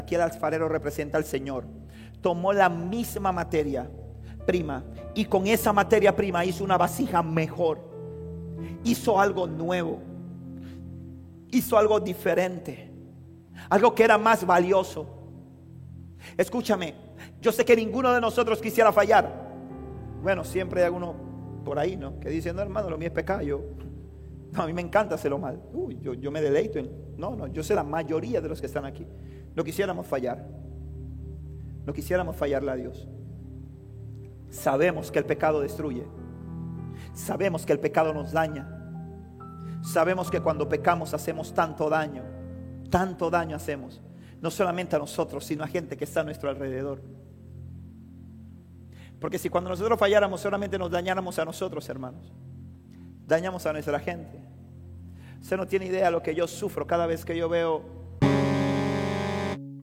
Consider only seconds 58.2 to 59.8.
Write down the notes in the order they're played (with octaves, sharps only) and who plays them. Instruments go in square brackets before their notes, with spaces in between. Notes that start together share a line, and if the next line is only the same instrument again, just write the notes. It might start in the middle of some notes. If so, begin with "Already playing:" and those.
[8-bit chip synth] F#2 G3 G#3 [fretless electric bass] C#3 C#4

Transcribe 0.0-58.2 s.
Aquí el alfarero representa al Señor. Tomó la misma materia prima y con esa materia prima hizo una vasija mejor. Hizo algo nuevo. Hizo algo diferente. Algo que era más valioso. Escúchame, yo sé que ninguno de nosotros quisiera fallar. Bueno, siempre hay alguno por ahí, ¿no? Que dice, no hermano, lo mío es pecado. A mí me encanta hacerlo mal. Uy, yo, yo me deleito en no, no, yo sé la mayoría de los que están aquí. No quisiéramos fallar. No quisiéramos fallarle a Dios. Sabemos que el pecado destruye. Sabemos que el pecado nos daña. Sabemos que cuando pecamos hacemos tanto daño. Tanto daño hacemos. No solamente a nosotros, sino a gente que está a nuestro alrededor. Porque si cuando nosotros falláramos solamente nos dañáramos a nosotros, hermanos, dañamos a nuestra gente. Usted no tiene idea de lo que yo sufro cada vez que yo veo